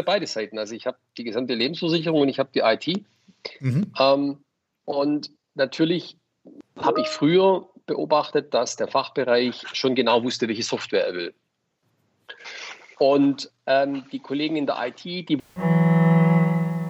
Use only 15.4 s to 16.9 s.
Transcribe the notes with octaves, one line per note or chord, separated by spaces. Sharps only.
E3 F#3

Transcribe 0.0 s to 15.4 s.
beide Seiten. Also ich habe die gesamte Lebensversicherung und ich habe die IT. Mhm. Ähm, und natürlich habe ich früher beobachtet, dass der Fachbereich schon genau wusste, welche Software er will. Und ähm, die Kollegen in der IT, die